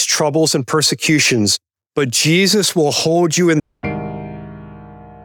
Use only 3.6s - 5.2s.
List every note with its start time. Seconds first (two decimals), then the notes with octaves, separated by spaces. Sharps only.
3.83 C2 G#2 D#3 C7 D7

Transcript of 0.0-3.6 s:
troubles and persecutions, but Jesus will hold you in